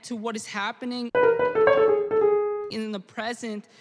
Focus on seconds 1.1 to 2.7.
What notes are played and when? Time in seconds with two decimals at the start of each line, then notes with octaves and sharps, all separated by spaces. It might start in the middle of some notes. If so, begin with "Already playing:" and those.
1.15 B4
1.23 A#4
1.39 B4
1.55 A4
1.67 C#5
1.77 A4
1.88 G#4
2.11 A4
2.21 G#4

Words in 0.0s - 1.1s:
to what is happening